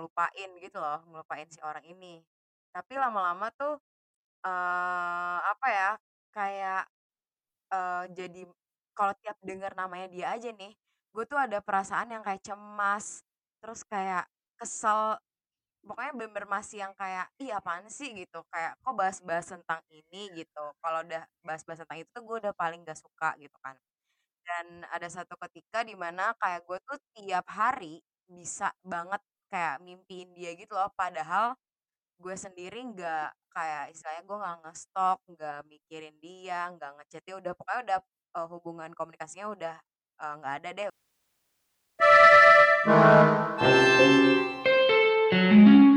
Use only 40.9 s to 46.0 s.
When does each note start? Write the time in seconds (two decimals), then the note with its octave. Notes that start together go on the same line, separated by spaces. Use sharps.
42.01 D5 E5
42.86 D#3 E3 G#3 A3
43.61 C#2 C3 G4 A5 C6 E6 G6
43.98 C#3 F#4 C5
44.66 C5
44.89 A4
45.32 F#3
45.51 G#3
45.66 C#4